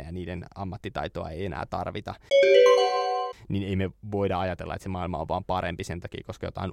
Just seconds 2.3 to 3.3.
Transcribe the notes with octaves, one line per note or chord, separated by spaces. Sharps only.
C#5
G4
B4
C6
F#5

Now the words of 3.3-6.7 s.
niin ei me voida ajatella, että se maailma on vaan parempi sen takia, koska jotain